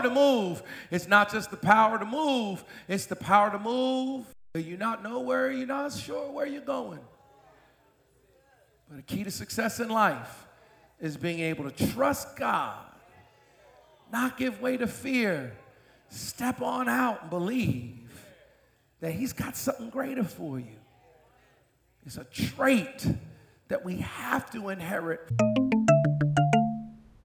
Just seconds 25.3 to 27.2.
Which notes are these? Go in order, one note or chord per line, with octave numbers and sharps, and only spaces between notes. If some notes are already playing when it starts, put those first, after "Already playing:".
Already playing: A#2
A3 D#5
C4
A3
D3 E5
D3
D3
D3 F5
A3 F5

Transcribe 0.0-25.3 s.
to move. It's not just the power to move, it's the power to move. You not know where you're not sure where you're going. But the key to success in life is being able to trust God, not give way to fear, step on out and believe that He's got something greater for you. It's a trait that we have to inherit